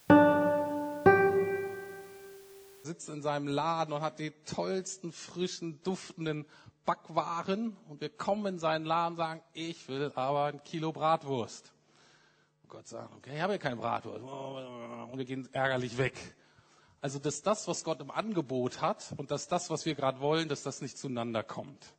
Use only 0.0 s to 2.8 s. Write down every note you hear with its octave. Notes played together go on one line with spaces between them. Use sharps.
D4
G4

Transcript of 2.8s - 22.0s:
sitzt in seinem Laden und hat die tollsten, frischen, duftenden Backwaren und wir kommen in seinen Laden und sagen, ich will aber ein Kilo Bratwurst. Und Gott sagt, okay, ich habe ja keine Bratwurst. Und wir gehen ärgerlich weg. Also, dass das, was Gott im Angebot hat und dass das, was wir gerade wollen, dass das nicht zueinander kommt.